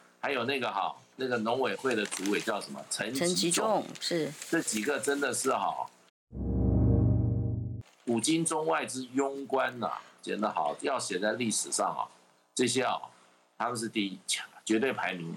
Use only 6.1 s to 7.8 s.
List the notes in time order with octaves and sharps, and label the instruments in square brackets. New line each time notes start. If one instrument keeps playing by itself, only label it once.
[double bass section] C2 F#2 A#2 D#3